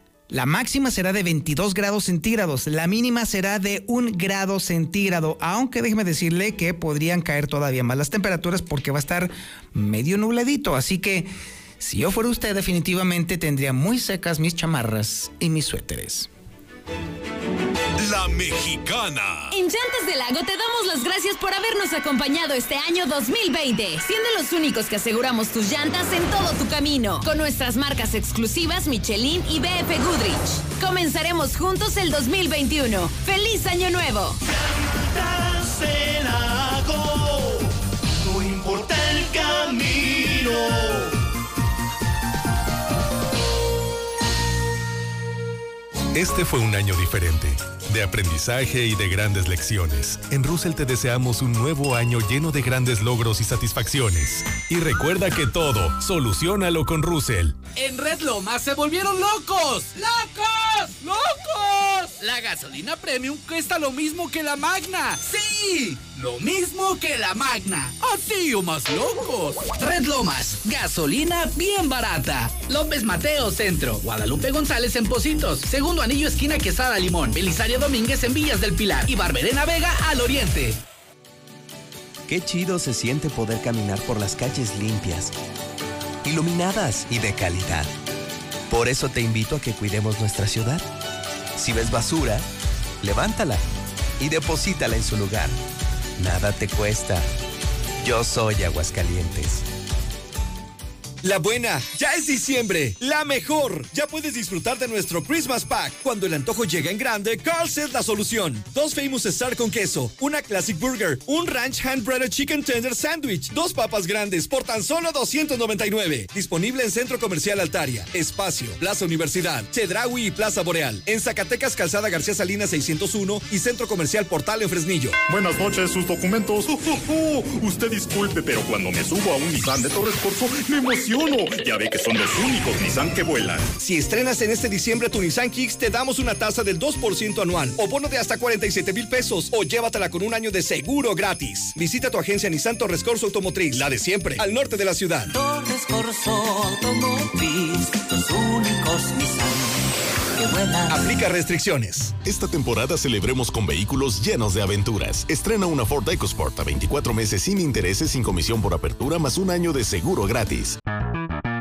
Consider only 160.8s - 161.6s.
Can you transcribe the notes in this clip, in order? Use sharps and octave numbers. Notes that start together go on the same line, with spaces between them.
G#2
A#1
E3
D2
A#2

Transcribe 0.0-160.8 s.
la máxima será de 22 grados centígrados, la mínima será de 1 grado centígrado, aunque déjeme decirle que podrían caer todavía más las temperaturas porque va a estar medio nubladito, así que si yo fuera usted definitivamente tendría muy secas mis chamarras y mis suéteres. La Mexicana. En Llantas del Lago te damos las gracias por habernos acompañado este año 2020, siendo los únicos que aseguramos tus llantas en todo tu camino, con nuestras marcas exclusivas Michelin y BF Goodrich. Comenzaremos juntos el 2021. ¡Feliz Año Nuevo! Llantas del Lago, no importa el camino. Este fue un año diferente, de aprendizaje y de grandes lecciones. En Russell te deseamos un nuevo año lleno de grandes logros y satisfacciones. Y recuerda que todo, solucionalo con Russell. En Red Lomas se volvieron locos. ¡Locos! ¡Locos! La gasolina premium cuesta lo mismo que la magna. ¡Sí! Lo mismo que la magna. Así o más locos. Red Lomas, gasolina bien barata. López Mateo Centro. Guadalupe González en Positos. Segundo anillo esquina Quesada Limón. Belisario Domínguez en Villas del Pilar. Y Barberena Vega al Oriente. Qué chido se siente poder caminar por las calles limpias, iluminadas y de calidad. Por eso te invito a que cuidemos nuestra ciudad. Si ves basura, levántala y deposítala en su lugar. Nada te cuesta. Yo soy Aguascalientes. La buena, ya es diciembre, la mejor. Ya puedes disfrutar de nuestro Christmas Pack. Cuando el antojo llega en grande, Carl's es la solución. Dos Famous Star con queso, una Classic Burger, un Ranch Hand Breaded Chicken Tender Sandwich, dos papas grandes por tan solo 299. Disponible en Centro Comercial Altaria, Espacio, Plaza Universidad, Chedraui y Plaza Boreal. En Zacatecas, Calzada García Salinas 601 y Centro Comercial Portal en Fresnillo. Buenas noches, sus documentos. Usted disculpe, pero cuando me subo a un Nissan de Torres Corso, me emociono. Ya ve que son los únicos Nissan que vuelan. Si estrenas en este diciembre tu Nissan Kicks, te damos una tasa del 2% anual o bono de hasta 47 mil pesos o llévatela con un año de seguro gratis. Visita tu agencia Nissan Torres Corso Automotriz, la de siempre, al norte de la ciudad. Torres Corso Automotriz, los únicos Nissan que. Aplica restricciones. Esta temporada celebremos con vehículos llenos de aventuras. Estrena una Ford EcoSport a 24 meses sin intereses, sin comisión por apertura, más un año de seguro gratis.